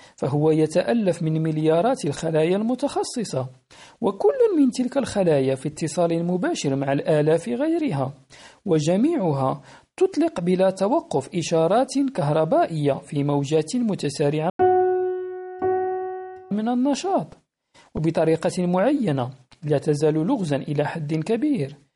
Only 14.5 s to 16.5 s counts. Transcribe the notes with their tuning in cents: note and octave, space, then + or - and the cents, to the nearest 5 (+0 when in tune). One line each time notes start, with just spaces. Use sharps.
F#4 -10
F#4 +10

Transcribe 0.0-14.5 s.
فهو يتألف من مليارات الخلايا المتخصصة. وكل من تلك الخلايا في اتصال مباشر مع الآلاف غيرها. وجميعها تطلق بلا توقف إشارات كهربائية في موجات متسارعة